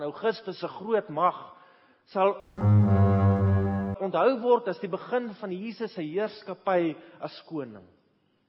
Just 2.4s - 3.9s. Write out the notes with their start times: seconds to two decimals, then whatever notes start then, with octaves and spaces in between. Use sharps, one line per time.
2.58 G#2
2.86 G2
3.43 G2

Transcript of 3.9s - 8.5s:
onthou word as die begin van Jesus se heerskappy as koning.